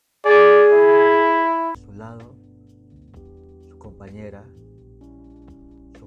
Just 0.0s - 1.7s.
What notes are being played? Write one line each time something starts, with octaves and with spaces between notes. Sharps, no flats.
G#4 D5
E4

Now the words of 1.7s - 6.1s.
su lado, su compañera, su